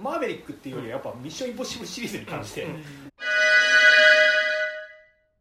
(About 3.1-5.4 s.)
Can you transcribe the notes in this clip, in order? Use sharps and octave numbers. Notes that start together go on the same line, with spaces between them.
D#5 F#6 G#6 B6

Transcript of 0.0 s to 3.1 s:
マーヴェリックっていうよりはやっぱミッションインポッシブルシリーズに関して、うん。